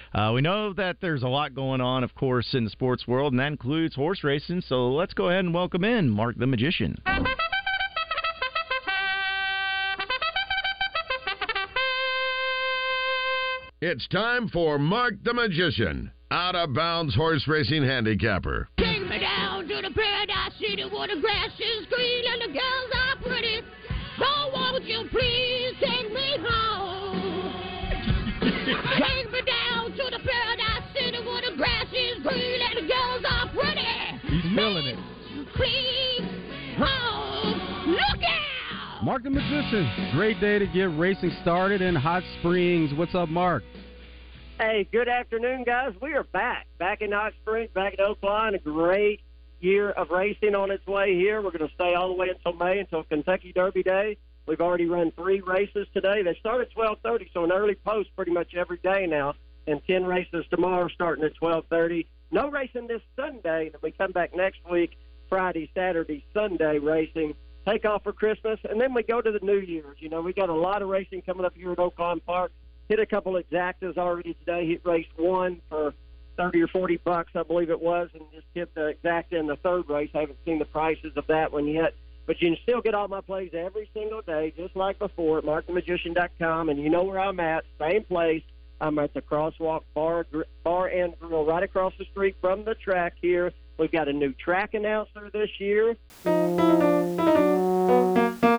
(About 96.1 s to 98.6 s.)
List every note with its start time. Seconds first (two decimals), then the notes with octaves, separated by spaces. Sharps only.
96.26 F3 D#4
96.58 E4
96.69 D#4
96.80 D4
97.18 E4
97.27 D#4
97.35 F#3 D4
97.88 B3
98.16 A#3
98.43 A#3